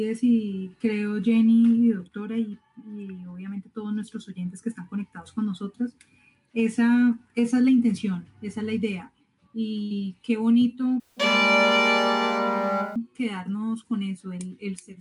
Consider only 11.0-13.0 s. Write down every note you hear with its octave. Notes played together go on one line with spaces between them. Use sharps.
G3 G#3 A#3 D5 A5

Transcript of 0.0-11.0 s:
es, y creo Jenny, doctora, y, obviamente todos nuestros oyentes que están conectados con nosotros, esa, esa es la intención, esa es la idea. Y qué bonito